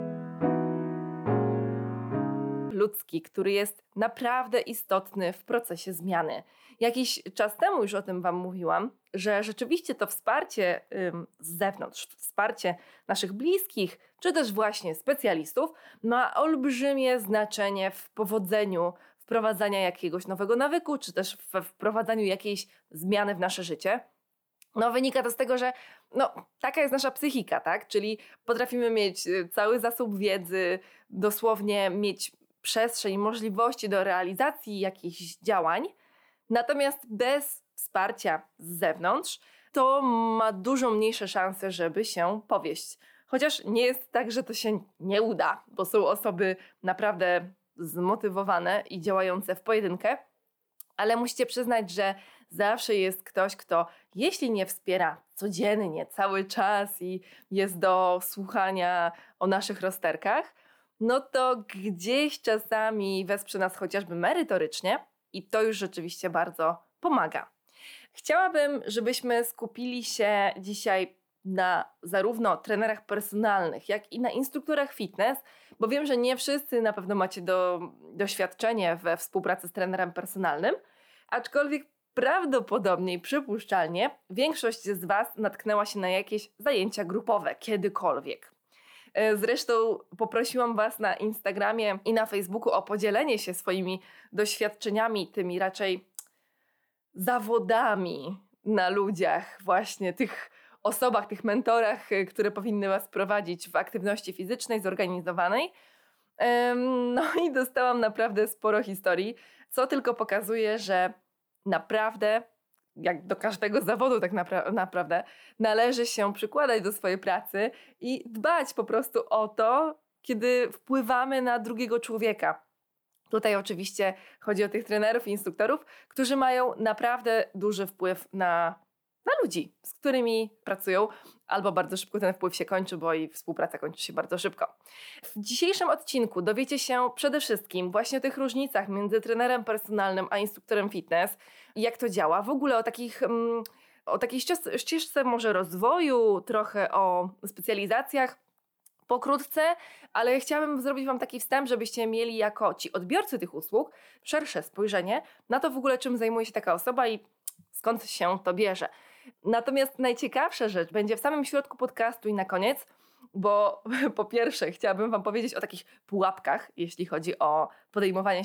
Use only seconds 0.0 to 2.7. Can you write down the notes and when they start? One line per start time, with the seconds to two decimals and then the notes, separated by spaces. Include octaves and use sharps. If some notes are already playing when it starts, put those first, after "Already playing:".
Already playing: E3 G#3 B3 E4
0.41 E3 B3 D#4 F#4
1.26 A#2 G#3 C#4 F#4
2.11 C#3 G#3 D#4